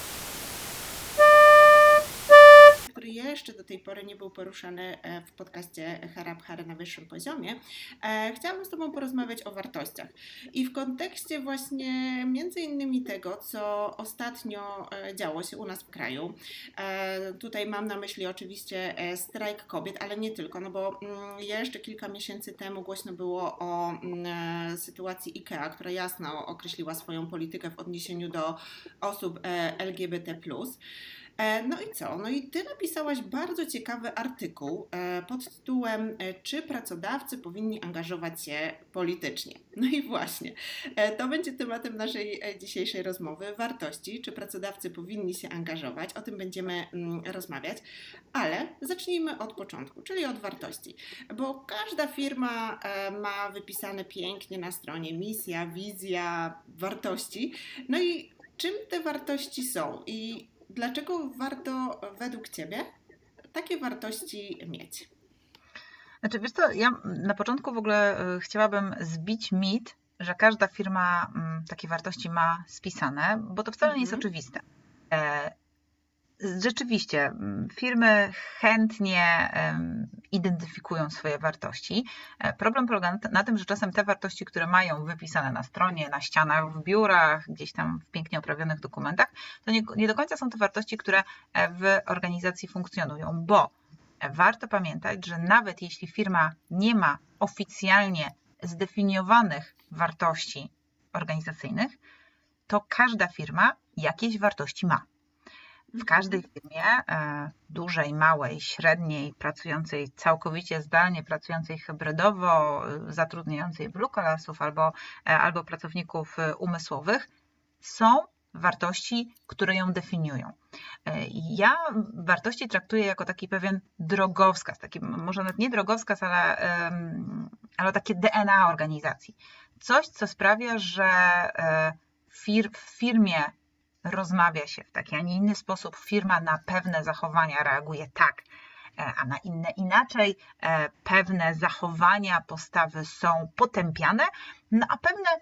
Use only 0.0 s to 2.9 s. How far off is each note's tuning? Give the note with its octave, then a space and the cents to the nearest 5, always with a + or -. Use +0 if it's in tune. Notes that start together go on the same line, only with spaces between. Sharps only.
D5 +30
D5 +0